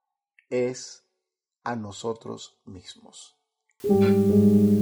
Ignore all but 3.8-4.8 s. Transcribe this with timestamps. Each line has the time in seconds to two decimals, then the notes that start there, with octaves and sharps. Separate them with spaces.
3.84 G#4
3.89 G#2 G3 G4
4.29 G#2 G3 G#4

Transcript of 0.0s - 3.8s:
es a nosotros mismos.